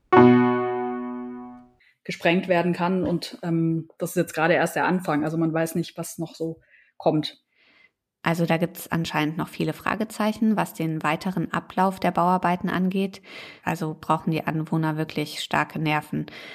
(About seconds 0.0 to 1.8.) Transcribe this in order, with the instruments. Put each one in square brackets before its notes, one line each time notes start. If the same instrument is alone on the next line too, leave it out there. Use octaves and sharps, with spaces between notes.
[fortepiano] B2 F#4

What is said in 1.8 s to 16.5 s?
gesprengt werden kann. Und ähm, das ist jetzt gerade erst der Anfang. Also man weiß nicht, was noch so kommt. Also da gibt es anscheinend noch viele Fragezeichen, was den weiteren Ablauf der Bauarbeiten angeht. Also brauchen die Anwohner wirklich starke Nerven.